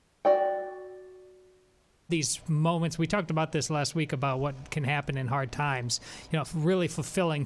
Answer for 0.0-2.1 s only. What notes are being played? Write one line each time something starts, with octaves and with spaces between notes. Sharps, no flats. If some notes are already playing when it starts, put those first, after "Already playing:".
F#4 D5 G5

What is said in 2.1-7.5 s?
these moments. We talked about this last week about what can happen in hard times. You know, really fulfilling